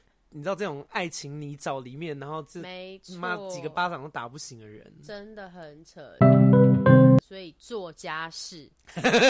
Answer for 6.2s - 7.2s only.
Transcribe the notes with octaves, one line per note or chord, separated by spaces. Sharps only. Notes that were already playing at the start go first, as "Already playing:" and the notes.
C3 D#3 G3 C4 E5
B4
C3 D#3 G3 C4 C5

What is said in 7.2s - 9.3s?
所以做家事，